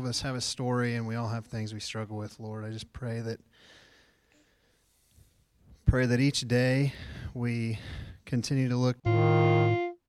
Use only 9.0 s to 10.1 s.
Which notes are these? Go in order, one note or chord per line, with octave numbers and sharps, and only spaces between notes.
A2 D#3 F4